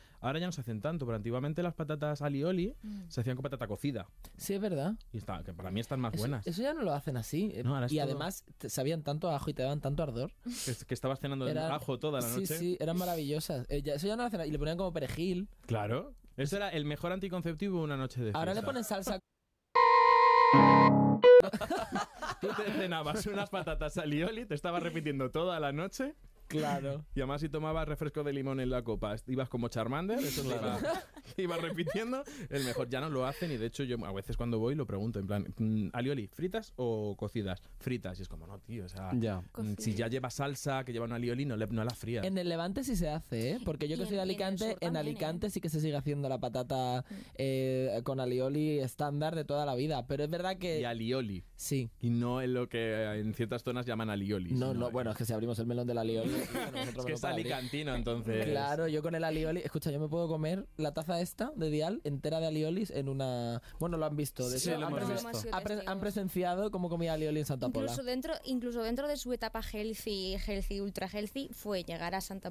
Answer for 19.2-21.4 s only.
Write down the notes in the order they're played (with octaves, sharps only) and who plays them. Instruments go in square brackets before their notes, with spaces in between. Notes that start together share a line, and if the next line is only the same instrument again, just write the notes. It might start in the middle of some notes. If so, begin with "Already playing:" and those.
[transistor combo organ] A#4 B4 C6
[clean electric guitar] G#2 C#3
B4